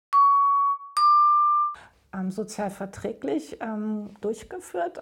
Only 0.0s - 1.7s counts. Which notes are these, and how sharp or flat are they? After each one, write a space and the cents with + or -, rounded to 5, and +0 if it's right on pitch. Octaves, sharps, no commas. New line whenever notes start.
C#6 +20
D6 +20